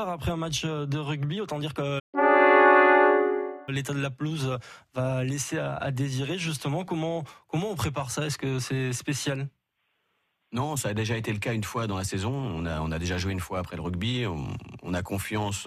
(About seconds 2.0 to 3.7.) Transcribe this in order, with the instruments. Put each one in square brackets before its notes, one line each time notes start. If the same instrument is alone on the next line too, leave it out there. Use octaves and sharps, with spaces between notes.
[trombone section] C#4 D4 F#4 G#4